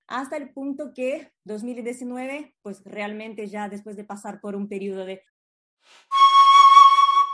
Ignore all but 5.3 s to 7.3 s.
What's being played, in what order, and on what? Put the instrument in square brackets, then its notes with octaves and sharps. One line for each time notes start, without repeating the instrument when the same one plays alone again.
[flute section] C#6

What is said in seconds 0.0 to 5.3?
Hasta el punto que 2019, pues realmente ya después de pasar por un periodo de